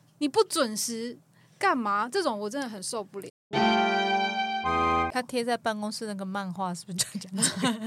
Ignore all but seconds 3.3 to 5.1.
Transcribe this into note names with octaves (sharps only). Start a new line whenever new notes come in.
G3 A3 F4 G4 G5
E2 G5 C6 D#6